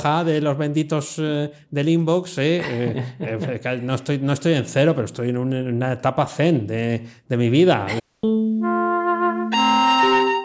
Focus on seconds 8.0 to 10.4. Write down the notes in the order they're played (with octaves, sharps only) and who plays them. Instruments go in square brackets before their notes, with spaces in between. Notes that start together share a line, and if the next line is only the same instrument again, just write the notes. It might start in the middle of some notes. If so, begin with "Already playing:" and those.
[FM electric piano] A3
[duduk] F4
[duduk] C4 [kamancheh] A#5
[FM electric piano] G4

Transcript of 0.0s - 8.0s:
hoja de los benditos eh, del inbox, eh, eh, eh, no, estoy, no estoy en cero, pero estoy en una, en una etapa zen de, de mi vida.